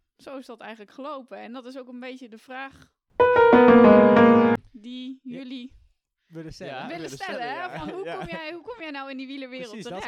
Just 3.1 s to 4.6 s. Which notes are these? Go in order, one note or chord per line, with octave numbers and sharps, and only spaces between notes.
B4
A#4
B3
A#3
G#3
A#3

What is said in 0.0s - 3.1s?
Zo is dat eigenlijk gelopen. En dat is ook een beetje de vraag